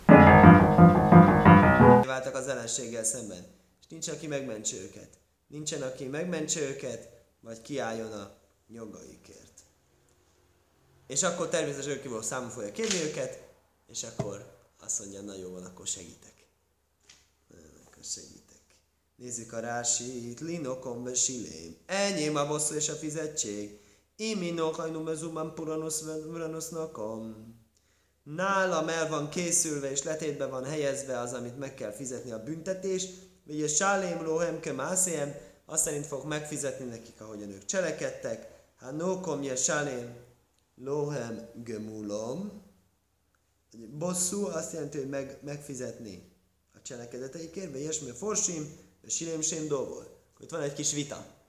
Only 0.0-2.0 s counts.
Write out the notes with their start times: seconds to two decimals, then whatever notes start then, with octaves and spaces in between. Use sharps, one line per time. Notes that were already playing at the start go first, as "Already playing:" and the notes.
0.09 F2 D3 G#3 D4
0.27 G#1
0.43 G2 F3
0.60 G#1
0.78 G2 F3
0.95 G#1
1.12 G2 F3
1.28 G#1
1.45 G2 F3
1.63 B1
1.79 B2 G#3 B3